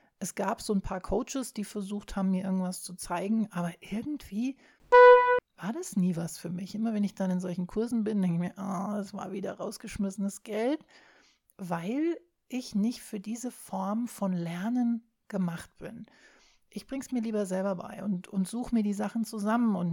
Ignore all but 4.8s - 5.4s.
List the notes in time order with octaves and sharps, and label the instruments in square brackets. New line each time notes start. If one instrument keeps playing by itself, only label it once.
[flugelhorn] B4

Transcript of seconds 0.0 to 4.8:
Es gab so ein paar Coaches, die versucht haben, mir irgendwas zu zeigen, aber irgendwie